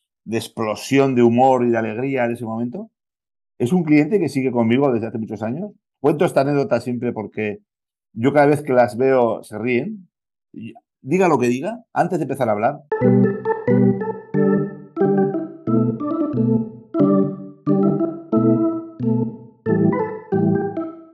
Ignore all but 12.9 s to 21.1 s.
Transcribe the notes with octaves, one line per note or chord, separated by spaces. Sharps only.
A4
B2 G3 B4
A4
A4
B2 G3 B4
A4
D3 G3 A4
E4
D3 G3 G4
G4
E4
B2 A3 E4
D4
E4
D4
B2 A3
E4
D3 G3 D4
D3 G3 D4
E4
E4
B2 A3 E4
B2 A3
A2 E3 G3 A4
B4
A4
A2 E3 G3 G4
G4
E4